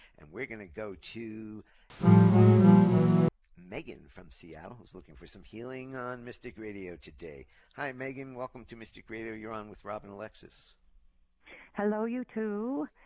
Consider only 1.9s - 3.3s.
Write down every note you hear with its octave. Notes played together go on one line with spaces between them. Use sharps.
A2 F3 G3
A2 F#3 G#3
A#2 F3 G3
A#2 E3 F#3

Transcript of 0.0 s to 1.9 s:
And we're going to go to